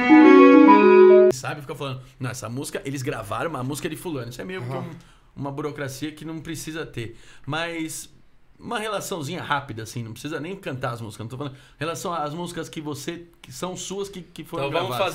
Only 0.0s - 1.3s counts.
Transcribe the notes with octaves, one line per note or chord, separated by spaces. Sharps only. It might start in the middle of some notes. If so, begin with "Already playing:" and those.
Already playing: B3
D#4
C#4 F#4
B4
D#4
G#3 B5
F#4
F#4
D#5